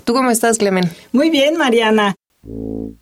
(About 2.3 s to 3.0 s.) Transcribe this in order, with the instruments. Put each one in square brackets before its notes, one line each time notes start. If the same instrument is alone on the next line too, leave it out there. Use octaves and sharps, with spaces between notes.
[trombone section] A1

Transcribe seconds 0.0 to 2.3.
¿Tú cómo estás, Clemen? Muy bien, Mariana.